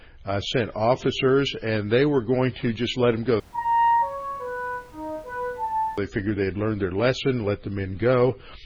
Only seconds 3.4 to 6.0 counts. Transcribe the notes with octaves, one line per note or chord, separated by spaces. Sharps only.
A#5
C#5
B4
D#4
B4
A5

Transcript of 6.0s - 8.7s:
They figured they had learned their lesson, let the men go.